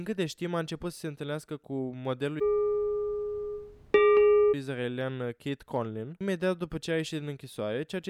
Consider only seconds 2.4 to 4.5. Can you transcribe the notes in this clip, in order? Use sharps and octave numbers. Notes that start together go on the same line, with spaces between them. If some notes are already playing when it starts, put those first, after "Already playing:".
Already playing: G#4
G#4
G#4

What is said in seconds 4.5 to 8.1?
izraelian Kate Conlin, imediat după ce a ieșit din închisoare, ceea ce